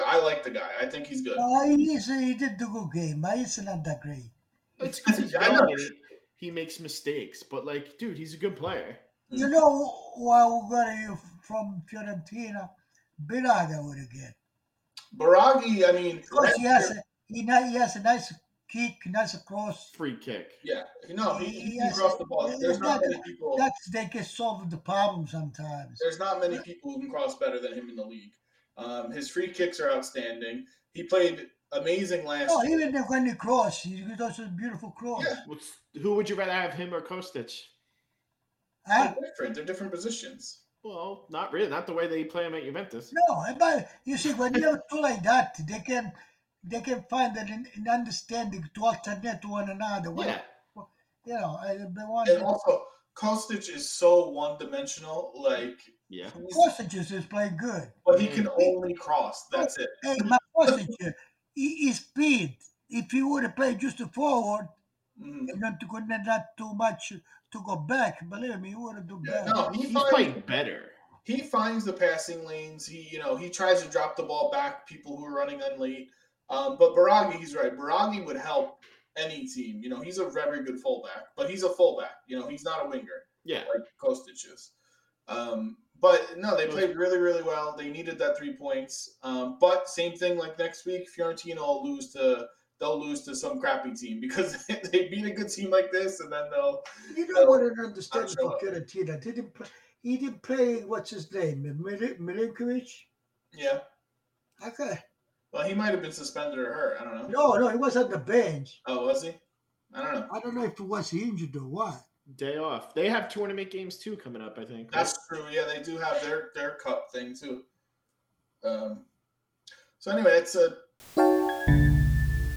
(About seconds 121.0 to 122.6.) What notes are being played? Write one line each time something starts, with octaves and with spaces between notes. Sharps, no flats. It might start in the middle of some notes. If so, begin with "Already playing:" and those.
D#4 F#4 C#5 F5 G5 A5
G#6
G1 C2 A#2 D3 A6